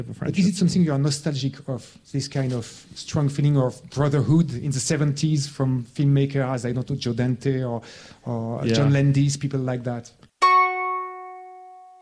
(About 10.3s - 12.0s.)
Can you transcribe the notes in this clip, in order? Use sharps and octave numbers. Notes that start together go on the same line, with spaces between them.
F#4 C#6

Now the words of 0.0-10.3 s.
have a But is it something you are nostalgic of? This kind of strong feeling of brotherhood in the 70s from filmmakers as I don't know Joe Dante or, or Yeah. John Landis, people like that,